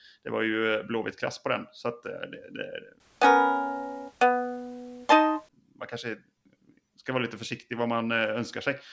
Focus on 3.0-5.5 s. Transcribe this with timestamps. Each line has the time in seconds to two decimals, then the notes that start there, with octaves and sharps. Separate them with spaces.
3.21 B3 C#4 A#4 B4
4.21 B3
5.09 D#4 D#5 A5 C6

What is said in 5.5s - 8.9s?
man kanske ska vara lite försiktig vad man eh, önskar sig.